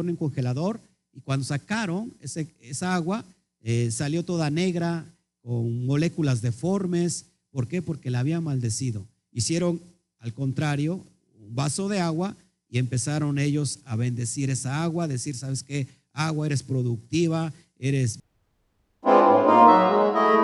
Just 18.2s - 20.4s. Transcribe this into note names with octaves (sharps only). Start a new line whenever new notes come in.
G#3 B3 C4 D4 E4 F4
A2
A#3 D#4 F4
F#3 F#4 E5
G#3
A3 E4 D#5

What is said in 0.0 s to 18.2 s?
en un congelador, y cuando sacaron esa agua, eh, salió toda negra, con moléculas deformes. ¿Por qué? Porque la había maldecido. Hicieron, al contrario, un vaso de agua y empezaron ellos a bendecir esa agua, decir, ¿sabes qué? agua, eres productiva, eres